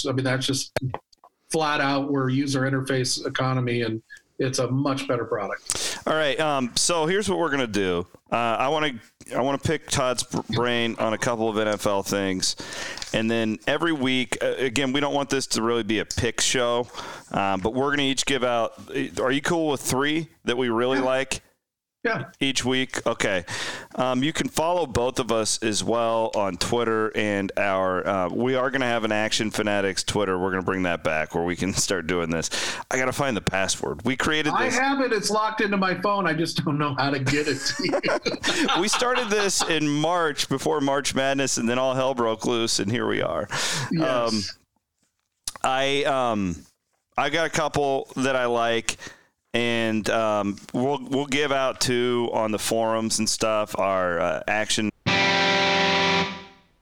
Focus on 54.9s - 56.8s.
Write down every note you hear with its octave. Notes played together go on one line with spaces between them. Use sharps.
F2 G3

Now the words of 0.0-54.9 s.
I mean, that's just flat out we're user interface economy and it's a much better product. All right. Um, so here's what we're gonna do. Uh, I want to I want to pick Todd's brain on a couple of NFL things, and then every week, uh, again, we don't want this to really be a pick show, um, but we're gonna each give out. Are you cool with three that we really yeah. like? Yeah. Each week. Okay. Um, you can follow both of us as well on Twitter and our. Uh, we are going to have an Action Fanatics Twitter. We're going to bring that back where we can start doing this. I got to find the password. We created this. I have it. It's locked into my phone. I just don't know how to get it. we started this in March before March Madness, and then all hell broke loose, and here we are. Yes. Um, I um, I got a couple that I like and um, we'll we'll give out too on the forums and stuff our uh, action